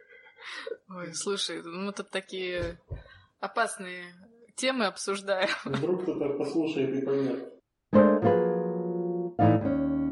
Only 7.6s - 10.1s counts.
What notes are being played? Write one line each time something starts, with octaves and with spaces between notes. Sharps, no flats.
G#3 A3 D4 A#4 C5
F3 F#3 A#3 F4 G#4 B4
A2 E3 D#4 D5 F5
D#2 C#4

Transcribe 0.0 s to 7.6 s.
Ой, слушай, мы тут такие опасные темы обсуждаем. Вдруг кто-то послушает и поймет.